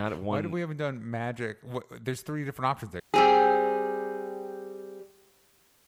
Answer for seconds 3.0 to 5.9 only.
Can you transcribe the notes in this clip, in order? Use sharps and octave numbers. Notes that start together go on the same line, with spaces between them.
G3 C4 G#4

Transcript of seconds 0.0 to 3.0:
Not at Why one- do we haven't done magic? What, there's three different options there.